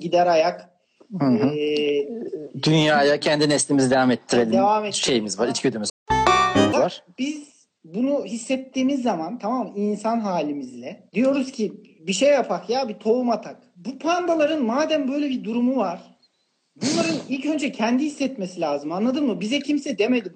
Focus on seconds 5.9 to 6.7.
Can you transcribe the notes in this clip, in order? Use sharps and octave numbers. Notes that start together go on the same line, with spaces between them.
C2 G4 A4 A5
G3 F#4 D6
G#2 C#4 G4 G#4 B4 D#5